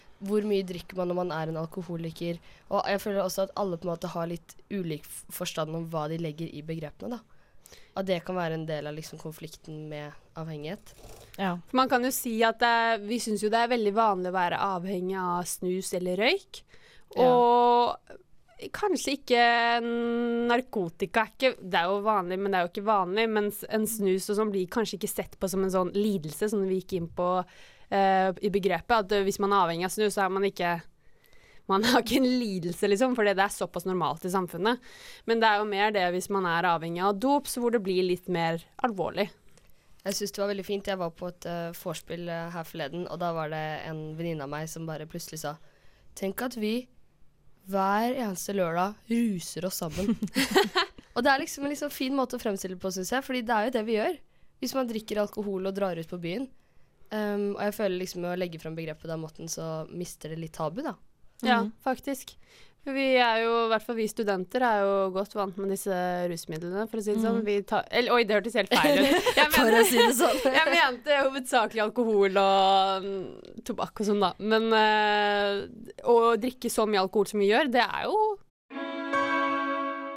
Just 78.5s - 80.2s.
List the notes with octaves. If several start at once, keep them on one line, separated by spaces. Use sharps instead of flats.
C#4 E4
C#5 C#6 G6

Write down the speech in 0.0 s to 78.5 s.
hvor mye drikker man når man er en alkoholiker? Og jeg føler også at alle på en måte har litt ulik forstand om hva de legger i begrepene, da. At det kan være en del av liksom konflikten med avhengighet. Ja. For man kan jo si at det, vi syns jo det er veldig vanlig å være avhengig av snus eller røyk. Og kanskje ikke narkotika ikke Det er jo vanlig, men det er jo ikke vanlig. Mens en snus og sånn blir kanskje ikke sett på som en sånn lidelse, som vi gikk inn på uh, i begrepet. At eh, hvis man er avhengig av snus, så er man ikke man har ikke en lidelse, liksom, fordi det er såpass normalt i samfunnet. Men det er jo mer det hvis man er avhengig av dop, så hvor det blir litt mer alvorlig. Jeg syns det var veldig fint. Jeg var på et uh, vorspiel uh, her forleden, og da var det en venninne av meg som bare plutselig sa Tenk at vi hver eneste lørdag ruser oss sammen. og det er liksom en liksom fin måte å fremstille det på, syns jeg, fordi det er jo det vi gjør. Hvis man drikker alkohol og drar ut på byen. Um, og jeg føler liksom med å legge fram begrepet på den måten, så mister det litt tabu, da. Ja, Mhm. faktisk. Vi er jo, i hvert fall vi studenter, er jo godt vant med disse rusmidlene, for å si det sånn. Vi tar Eller oi, det hørtes helt feil ut. For å si det sånn. Jeg mente hovedsakelig alkohol og mm, tobakk og sånn, da. Men eh, å drikke så mye alkohol som vi gjør, det er jo,